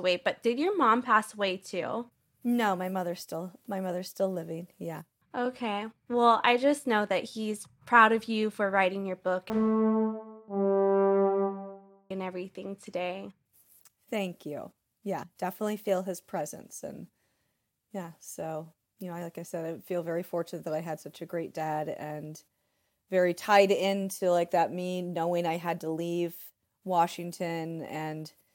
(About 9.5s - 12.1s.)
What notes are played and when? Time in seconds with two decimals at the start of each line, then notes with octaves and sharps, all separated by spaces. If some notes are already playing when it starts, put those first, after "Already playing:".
Already playing: A3
10.50 G3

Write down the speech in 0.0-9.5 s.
away, but did your mom pass away too? No, my mother's still my mother's still living. Yeah. Okay. Well, I just know that he's proud of you for writing your book